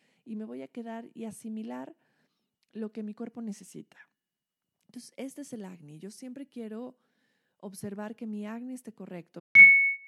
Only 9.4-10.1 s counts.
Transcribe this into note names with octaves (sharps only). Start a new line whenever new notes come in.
C#7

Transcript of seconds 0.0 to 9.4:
y me voy a quedar y asimilar lo que mi cuerpo necesita. Entonces, este es el acné. Yo siempre quiero observar que mi acné esté correcto.